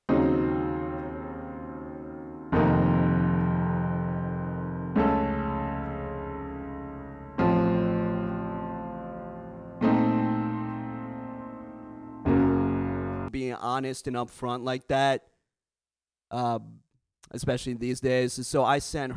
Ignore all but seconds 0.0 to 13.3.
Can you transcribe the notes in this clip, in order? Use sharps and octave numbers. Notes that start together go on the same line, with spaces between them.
D#2 C#3 F#3 C4 D#4
F1 F2 D#3 A#3 D#4
C#2 C#3 A3 C#4 A4
A1 A2 F3 C4
A#2 A3 C4 D#4
F#1 F#2 C#3 F#3 A#3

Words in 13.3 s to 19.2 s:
being honest and upfront like that, uh, especially these days. So I sent